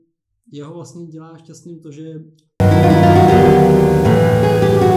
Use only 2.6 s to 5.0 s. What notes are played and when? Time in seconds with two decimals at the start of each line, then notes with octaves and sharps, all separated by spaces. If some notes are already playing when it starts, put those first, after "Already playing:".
Already playing: G2 D#3 F#3
2.71 E4
2.83 F4
2.90 E4
3.03 F4
3.15 F#4
3.28 D#2 D3 F#3 B3 G4
4.04 A2 E3 A3
4.43 G#4
4.62 G4
4.81 F#4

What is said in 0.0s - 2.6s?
jeho vlastně dělá šťastným to, že